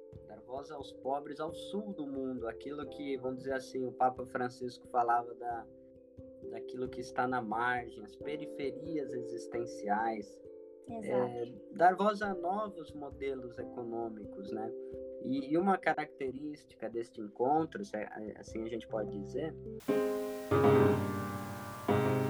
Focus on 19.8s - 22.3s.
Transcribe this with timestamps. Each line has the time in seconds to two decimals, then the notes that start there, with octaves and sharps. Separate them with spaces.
19.88 G#3 C4
20.51 A#2 C#3
20.64 G#2 C3
20.76 G2 A#2
21.88 G#2 C3
22.05 C3